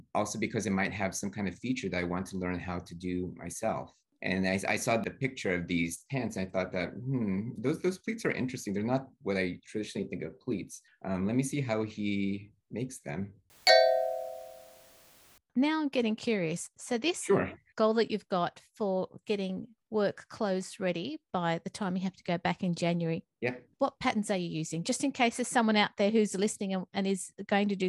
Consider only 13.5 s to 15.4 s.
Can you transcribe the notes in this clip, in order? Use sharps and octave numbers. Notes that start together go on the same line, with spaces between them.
C5 D#5 E5 F#5